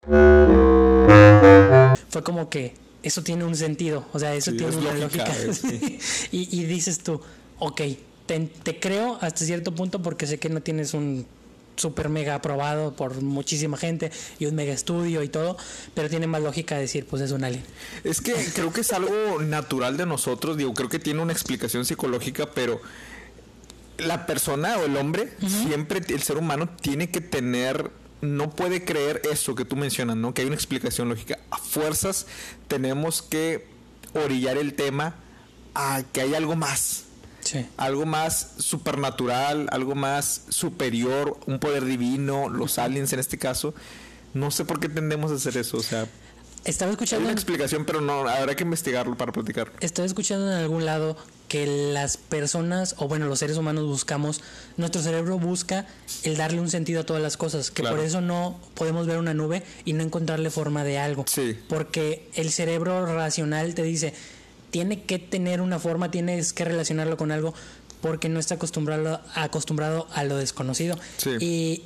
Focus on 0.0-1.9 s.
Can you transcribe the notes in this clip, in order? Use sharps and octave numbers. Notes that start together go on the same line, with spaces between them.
D2
C2
G#2
G2
C3